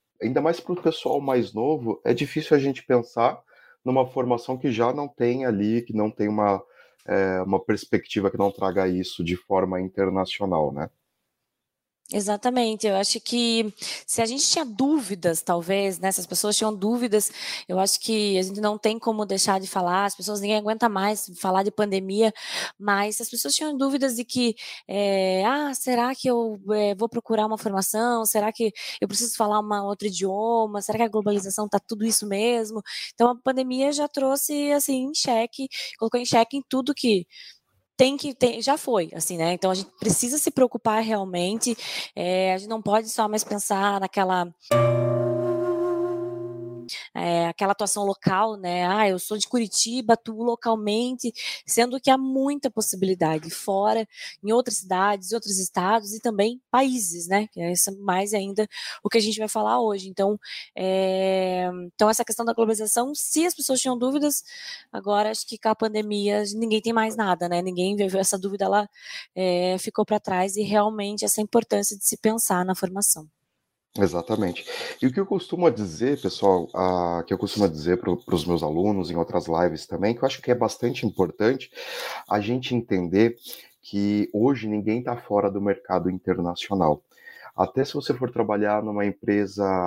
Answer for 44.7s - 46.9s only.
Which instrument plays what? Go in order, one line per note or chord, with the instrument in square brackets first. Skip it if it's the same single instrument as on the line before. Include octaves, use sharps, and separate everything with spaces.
[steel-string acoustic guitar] B2 [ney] F4 [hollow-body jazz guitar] D5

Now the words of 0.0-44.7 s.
ainda mais para o pessoal mais novo, é difícil a gente pensar numa formação que já não tem ali, que não tem uma, é, uma perspectiva que não traga isso de forma internacional, né? Exatamente, eu acho que se a gente tinha dúvidas, talvez, né, se as pessoas tinham dúvidas, eu acho que a gente não tem como deixar de falar, as pessoas ninguém aguenta mais falar de pandemia, mas se as pessoas tinham dúvidas de que, é, ah, será que eu é, vou procurar uma formação, será que eu preciso falar um outro idioma, será que a globalização está tudo isso mesmo? Então a pandemia já trouxe, assim, em xeque, colocou em xeque em tudo que tem que já foi, assim, né? Então a gente precisa se preocupar realmente. É, a gente não pode só mais pensar naquela